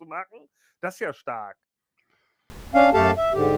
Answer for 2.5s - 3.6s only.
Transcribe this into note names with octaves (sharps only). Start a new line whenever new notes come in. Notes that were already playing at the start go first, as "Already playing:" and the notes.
C#4 D4 F5
F#2 A3 G4 A4 F5 A5
E5
G#2 D3 G4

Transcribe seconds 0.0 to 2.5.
zu machen? Das ist ja stark.